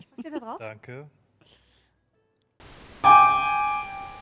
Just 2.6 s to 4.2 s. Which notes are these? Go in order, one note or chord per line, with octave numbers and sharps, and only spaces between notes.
G5 G#5 D6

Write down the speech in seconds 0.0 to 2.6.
steht da drauf? Danke.